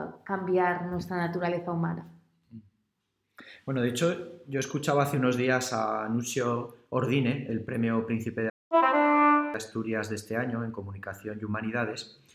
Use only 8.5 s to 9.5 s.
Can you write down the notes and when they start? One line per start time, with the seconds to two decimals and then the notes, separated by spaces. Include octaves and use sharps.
8.73 E4
8.83 C4
8.93 D4